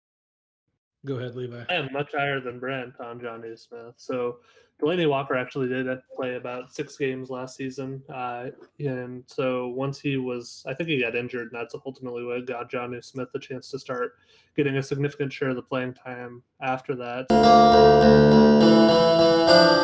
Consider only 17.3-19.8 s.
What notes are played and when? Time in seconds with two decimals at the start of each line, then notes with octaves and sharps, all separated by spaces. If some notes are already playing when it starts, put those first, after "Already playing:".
Already playing: D2 F4
17.43 A#3
17.72 D2
18.01 D2
18.32 D2
18.61 E3
18.89 E3
19.19 E3
19.47 F3 D4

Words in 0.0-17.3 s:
Go ahead, Levi. I am much higher than Brent on Jonnu Smith. So Delanie Walker actually did play about six games last season. Uh, and so once he was, I think he got injured, and that's ultimately what got Jonnu Smith the chance to start getting a significant share of the playing time after that.